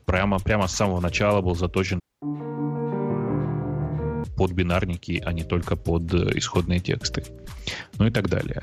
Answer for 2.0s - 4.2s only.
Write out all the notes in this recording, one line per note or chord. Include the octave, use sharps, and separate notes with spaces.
D3
A#3
D3
A#3
G3
A#2
D2
D2
D3
D#2
A#3